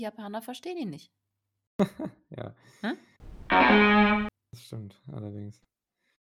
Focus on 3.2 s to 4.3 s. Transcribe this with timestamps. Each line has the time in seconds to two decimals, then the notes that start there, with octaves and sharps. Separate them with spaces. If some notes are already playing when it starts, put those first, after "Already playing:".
3.52 F#2
3.60 B2
3.69 G#3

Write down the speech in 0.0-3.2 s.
Japaner verstehen ihn nicht. Ja, Ne?